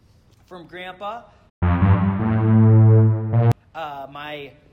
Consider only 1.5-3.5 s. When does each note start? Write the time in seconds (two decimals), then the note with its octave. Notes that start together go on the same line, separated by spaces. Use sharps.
1.62 F2
1.81 G2
2.19 A2
3.33 A#2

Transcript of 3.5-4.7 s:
Uh, my,